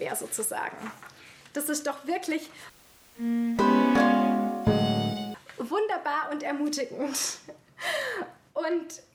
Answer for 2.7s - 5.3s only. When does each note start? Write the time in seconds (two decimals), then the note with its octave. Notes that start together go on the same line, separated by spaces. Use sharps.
3.16 A#3
3.59 G#3 B3 C#4 E4 G4 B4 C5 B5
3.95 G#3 F#4 D5 F5 C6 G#6
4.67 A2 D3 F#3 G#3 F#5